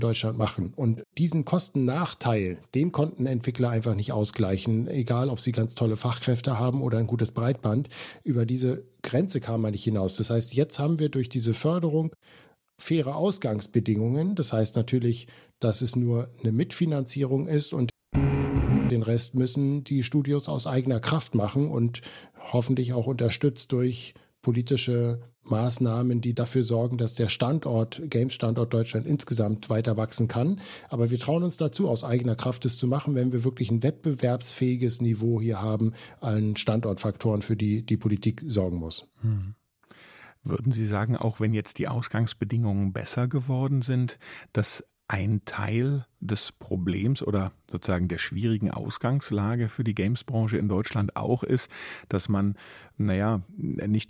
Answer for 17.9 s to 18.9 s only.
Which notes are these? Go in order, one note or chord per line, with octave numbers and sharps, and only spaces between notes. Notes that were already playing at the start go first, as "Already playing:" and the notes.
E1 C#3 C#4
C2 A2
C3 G#3 C4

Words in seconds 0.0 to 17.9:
Deutschland machen. Und diesen Kostennachteil, den konnten Entwickler einfach nicht ausgleichen, egal ob sie ganz tolle Fachkräfte haben oder ein gutes Breitband. Über diese Grenze kam man nicht hinaus. Das heißt, jetzt haben wir durch diese Förderung faire Ausgangsbedingungen. Das heißt natürlich, dass es nur eine Mitfinanzierung ist und